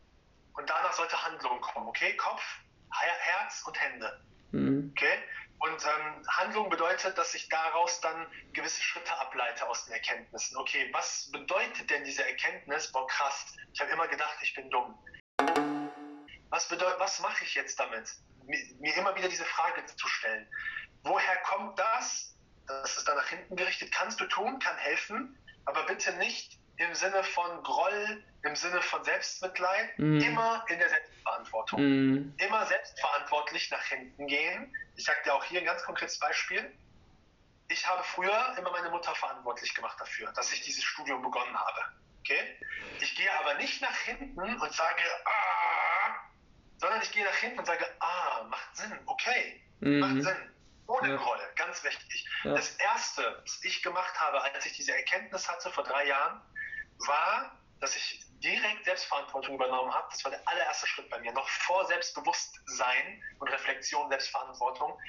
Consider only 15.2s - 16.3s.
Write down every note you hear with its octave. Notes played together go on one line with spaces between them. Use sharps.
C#3
E3
D3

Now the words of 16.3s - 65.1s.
Was bedeutet, was mache ich jetzt damit? Mir immer wieder diese Frage zu stellen. Woher kommt das? Das ist dann nach hinten gerichtet. Kannst du tun, kann helfen, aber bitte nicht im Sinne von Groll, im Sinne von Selbstmitleid, mm. immer in der Selbstverantwortung. Mm. Immer selbstverantwortlich nach hinten gehen. Ich sage dir auch hier ein ganz konkretes Beispiel. Ich habe früher immer meine Mutter verantwortlich gemacht dafür, dass ich dieses Studium begonnen habe. Okay? Ich gehe aber nicht nach hinten und sage, ah, sondern ich gehe nach hinten und sage, ah, macht Sinn, okay, mhm. macht Sinn. Ohne ja. Groll, ganz wichtig. Ja. Das erste, was ich gemacht habe, als ich diese Erkenntnis hatte vor drei Jahren, war, dass ich direkt Selbstverantwortung übernommen habe. Das war der allererste Schritt bei mir, noch vor Selbstbewusstsein und Reflexion, Selbstverantwortung.